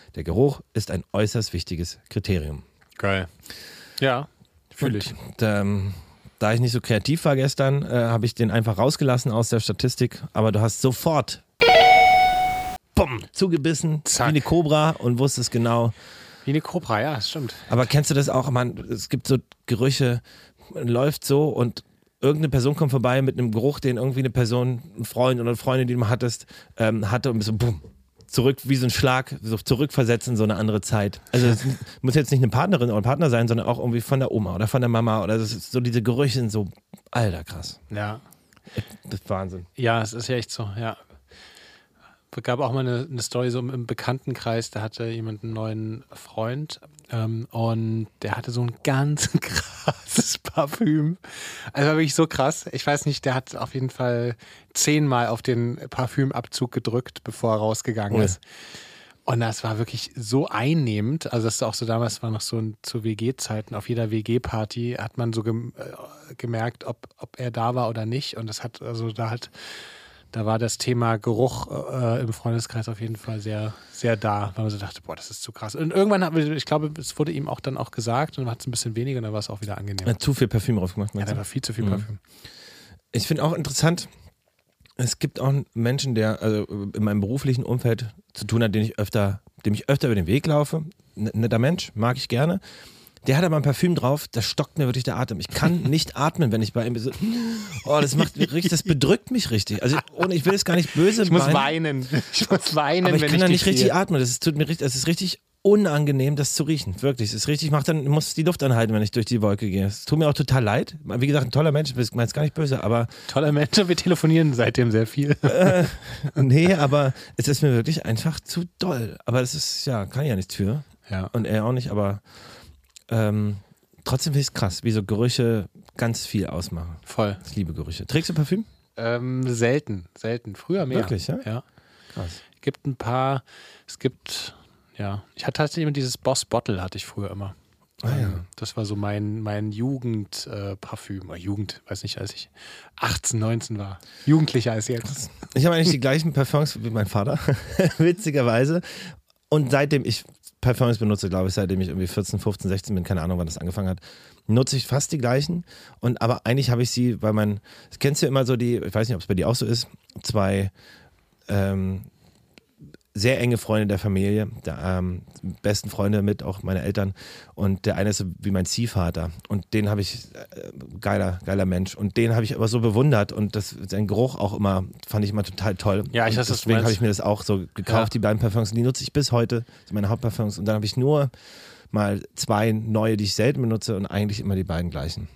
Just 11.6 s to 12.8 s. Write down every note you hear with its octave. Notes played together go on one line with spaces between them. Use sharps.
A#4
F#5
E5
F#5